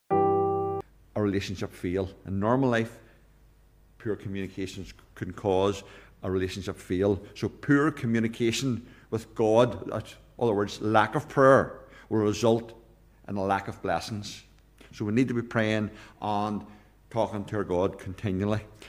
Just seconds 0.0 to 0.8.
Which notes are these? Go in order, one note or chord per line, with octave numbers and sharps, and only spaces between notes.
G2 E3 G4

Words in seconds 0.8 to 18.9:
a relationship fail. In normal life, poor communications can cause a relationship fail. So poor communication with God, in other words, lack of prayer, will result in a lack of blessings. So we need to be praying and talking to our God continually.